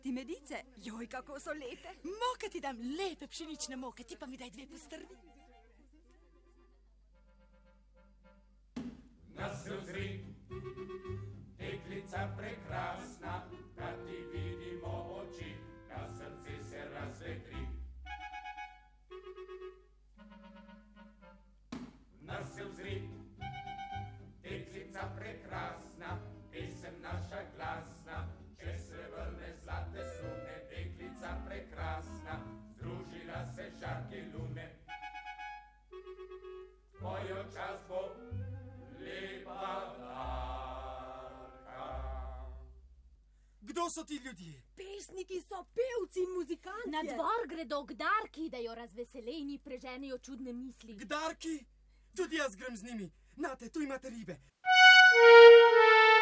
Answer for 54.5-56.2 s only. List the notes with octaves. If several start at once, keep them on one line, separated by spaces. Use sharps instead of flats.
F#5
A#4
A4